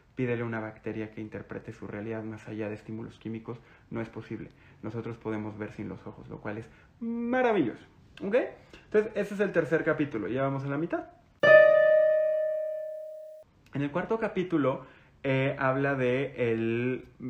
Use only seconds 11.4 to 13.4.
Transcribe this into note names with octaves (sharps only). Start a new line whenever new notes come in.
D5 D#5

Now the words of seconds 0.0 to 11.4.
pídele a una bacteria que interprete su realidad más allá de estímulos químicos, no es posible. Nosotros podemos ver sin los ojos, lo cual es maravilloso. ¿Ok? Entonces, ese es el tercer capítulo, ya vamos a la mitad.